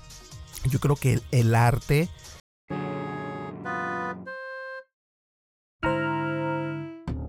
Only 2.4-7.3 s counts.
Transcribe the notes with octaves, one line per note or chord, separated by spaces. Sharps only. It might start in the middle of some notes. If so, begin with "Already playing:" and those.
F#2 A#2 D3 F#3 G#4 C#5
B3 F4 B4
C5
G#2 D3 E4 C5 A#5 F6
D1 C#4